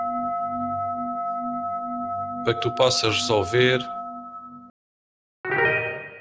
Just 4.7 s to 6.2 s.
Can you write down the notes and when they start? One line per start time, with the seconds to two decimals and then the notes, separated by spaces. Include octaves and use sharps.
5.45 F#4
5.51 G4
5.58 A#4
5.65 D#5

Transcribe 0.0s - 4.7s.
Para que tu possas resolver